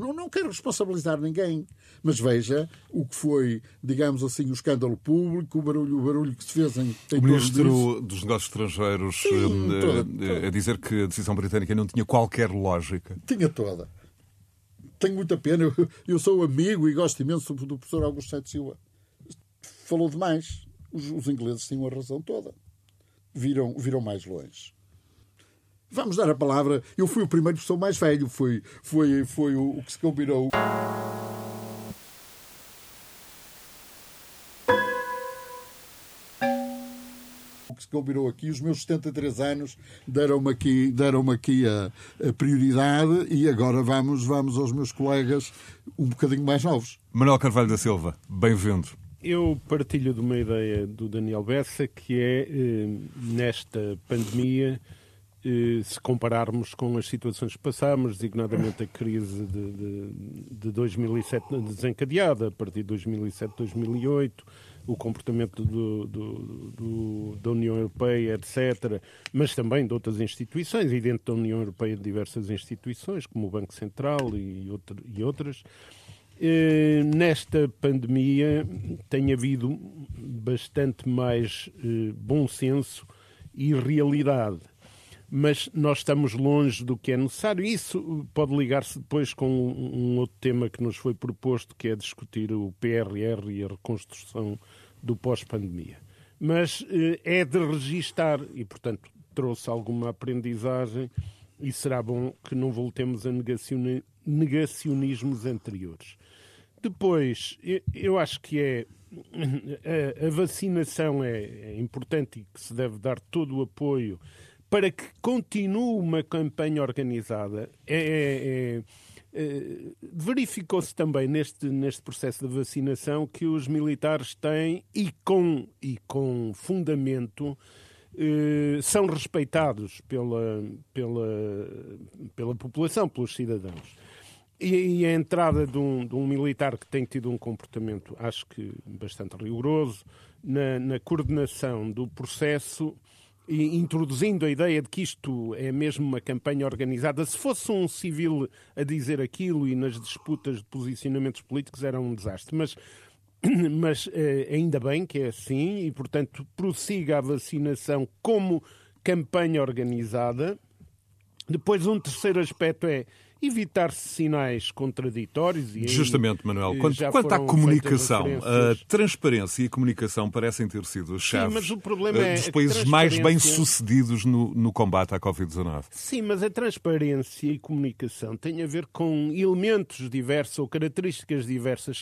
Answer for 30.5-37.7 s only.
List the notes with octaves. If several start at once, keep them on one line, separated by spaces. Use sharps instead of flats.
A2 F#3 G#3 F5
B4 C5 G#6
B3 C#5 G5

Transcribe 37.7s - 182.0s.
o que se combinou aqui. Os meus 73 anos deram-me aqui, deram aqui a, a, prioridade e agora vamos, vamos aos meus colegas um bocadinho mais novos. Manuel Carvalho da Silva, bem-vindo. Eu partilho de uma ideia do Daniel Bessa que é, eh, nesta pandemia, eh, se compararmos com as situações que passámos, designadamente a crise de, de, de 2007 desencadeada, a partir de 2007, 2008, o comportamento do, do, do, da União Europeia, etc., mas também de outras instituições, e dentro da União Europeia de diversas instituições, como o Banco Central e, outro, e outras. Eh, nesta pandemia tem havido bastante mais eh, bom senso e realidade mas nós estamos longe do que é necessário. Isso pode ligar-se depois com um outro tema que nos foi proposto, que é discutir o PRR e a reconstrução do pós-pandemia. Mas eh, é de registar, e portanto trouxe alguma aprendizagem, e será bom que não voltemos a negacionismos anteriores. Depois, eu acho que é a, vacinação é, é importante e que se deve dar todo o apoio para que continue uma campanha organizada. É, é, é, Verificou-se também neste, neste processo de vacinação que os militares têm, e com, e com fundamento, eh, são respeitados pela, pela, pela população, pelos cidadãos. E, e a entrada de um, de um, militar que tem tido um comportamento, acho que bastante rigoroso, na, na coordenação do processo, e introduzindo a ideia de que isto é mesmo uma campanha organizada. Se fosse um civil a dizer aquilo e nas disputas de posicionamentos políticos era um desastre. Mas, mas eh, ainda bem que é assim e, portanto, prossiga a vacinação como campanha organizada. Depois, um terceiro aspecto é evitar-se sinais contraditórios. E Justamente, Manuel, eh, quanto, quanto à comunicação, a transparência e a comunicação parecem ter sido chaves Sim, é dos países mais bem-sucedidos no, no combate à Covid-19. Sim, mas a transparência e comunicação têm a ver com elementos diversos ou características diversas